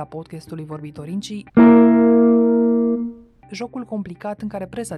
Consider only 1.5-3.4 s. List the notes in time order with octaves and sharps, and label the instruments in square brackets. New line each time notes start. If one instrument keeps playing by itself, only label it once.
[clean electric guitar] A#3 E4 A#4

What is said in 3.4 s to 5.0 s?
jocul complicat în care presa